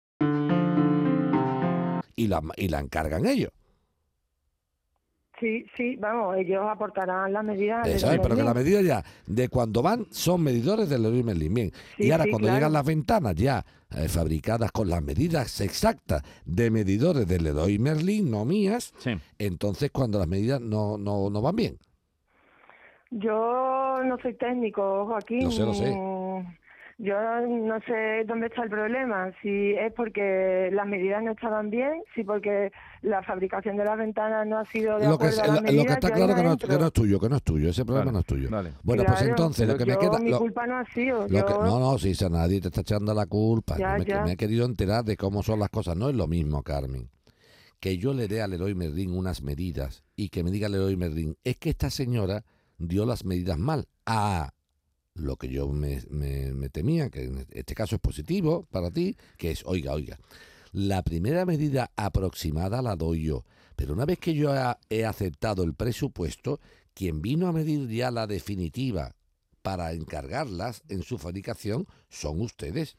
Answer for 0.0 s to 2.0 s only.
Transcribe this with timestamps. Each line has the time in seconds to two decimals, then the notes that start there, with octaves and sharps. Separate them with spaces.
0.21 D3
0.49 F3
0.77 D3
1.05 C4
1.33 C3
1.62 F3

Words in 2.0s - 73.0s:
Y la, y la encargan ellos. Sí, sí, vamos, ellos aportarán las medidas. Eso pero que la Merlin. medida ya, de cuando van, son medidores del Leroy Merlin. Bien. y ahora, sí, cuando claro. llegan las ventanas ya eh, fabricadas con las medidas exactas de medidores del Leroy Merlin, no mías, Sí. entonces cuando las medidas no, no, no van bien. Yo no soy técnico, Joaquín. Lo sé, lo sé. Yo no sé dónde está el problema, si es porque las medidas no estaban bien, si porque la fabricación de las ventanas no ha sido de Lo que, a las lo, lo que está claro que no, que no es tuyo, que no es tuyo, ese problema Vale, no es tuyo. vale. Bueno, pues entonces lo que me yo- queda... Mi lo- culpa no ha sido. lo que- yo- no, no, si a nadie te está echando la culpa. Ya, me, ya. me he querido enterar de cómo son las cosas. No es lo mismo, Carmen. Que yo le dé al Leroy Merlin unas medidas y que me diga el Leroy Merlin, es que esta señora dio las medidas mal. Ah, lo que yo me, me- me temía, que en este caso es positivo para ti, que es, oiga, oiga, la primera medida aproximada la doy yo, pero una vez que yo he aceptado el presupuesto, quien vino a medir ya la definitiva para encargarlas en su fabricación son ustedes.